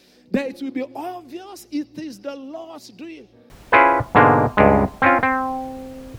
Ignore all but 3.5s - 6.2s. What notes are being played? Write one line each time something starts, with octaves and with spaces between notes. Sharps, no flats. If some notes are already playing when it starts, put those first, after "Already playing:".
C#4 E4 F4 G#4 B4 C5
G#2 B2 D3 G#3 A#3
C#2 G2 G#3
C4 C#4 F4
C4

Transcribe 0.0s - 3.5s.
That it will be obvious it is the Lord's doing.